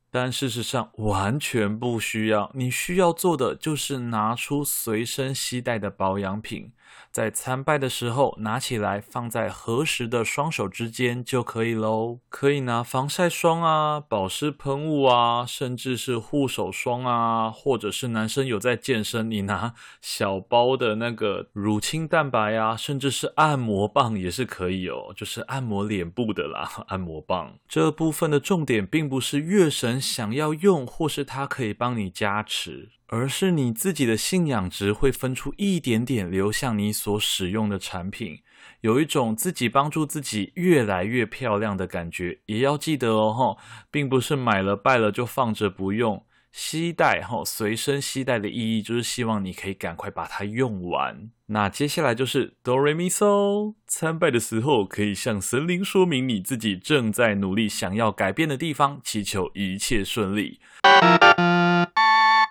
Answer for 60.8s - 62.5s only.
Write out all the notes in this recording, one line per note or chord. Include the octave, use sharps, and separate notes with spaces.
G4 C#5 F#5 G5 B5
F3 E4 A#4
F4 G4 A4 D5 F5
F3
A5 C#6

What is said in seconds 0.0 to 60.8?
但事实上完全不需要，你需要做的就是拿出随身携带的保养品，在参拜的时候拿起来放在合十的双手之间就可以喽。可以拿防晒霜啊、保湿喷雾啊，甚至是护手霜啊，或者是男生有在健身，你拿小包的那个乳清蛋白啊，甚至是按摩棒也是可以哦，就是按摩脸部的啦，按摩棒。这部分的重点并不是月神。想要用，或是它可以帮你加持，而是你自己的信仰值会分出一点点流向你所使用的产品，有一种自己帮助自己越来越漂亮的感觉。也要记得哦，并不是买了败了就放着不用。携带哈，随身携带的意义就是希望你可以赶快把它用完。那接下来就是哆瑞咪嗦，参拜的时候可以向神灵说明你自己正在努力想要改变的地方，祈求一切顺利。